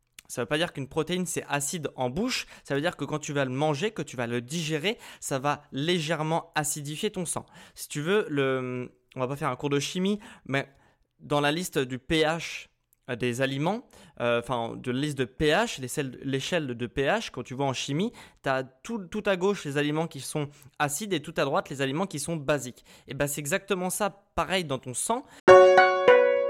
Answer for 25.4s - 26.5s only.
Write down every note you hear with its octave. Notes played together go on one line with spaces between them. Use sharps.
F#4 C#5
F#5
B4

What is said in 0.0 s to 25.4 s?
Ça veut pas dire qu'une protéine c'est acide en bouche, ça veut dire que quand tu vas le manger, que tu vas le digérer, ça va légèrement acidifier ton sang. Si tu veux, le, on va pas faire un cours de chimie, mais dans la liste du pH des aliments, euh, enfin de liste de pH, l'échelle de pH, quand tu vois en chimie, tu as tout, tout à gauche les aliments qui sont acides et tout à droite les aliments qui sont basiques. Et ben c'est exactement ça pareil dans ton sang.